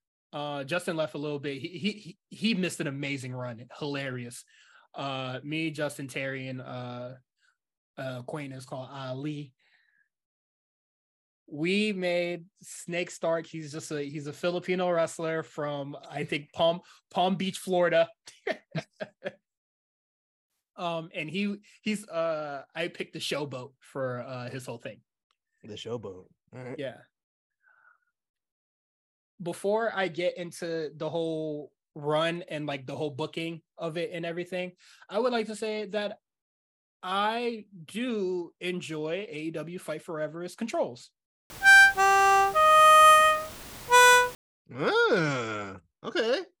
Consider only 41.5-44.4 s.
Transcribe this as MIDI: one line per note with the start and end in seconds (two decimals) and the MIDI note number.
41.64 41.87 79
41.97 42.47 67
42.56 43.45 75
43.91 44.24 71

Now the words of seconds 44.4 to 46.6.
Ah, okay.